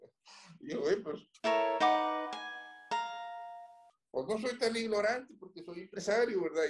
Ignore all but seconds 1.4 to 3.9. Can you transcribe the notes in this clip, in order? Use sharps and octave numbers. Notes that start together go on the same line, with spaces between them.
E4 A4 A#4 C#5
D#4 B4 F#5 D6
G#5
F5 A#5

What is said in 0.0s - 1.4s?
y yo, pues,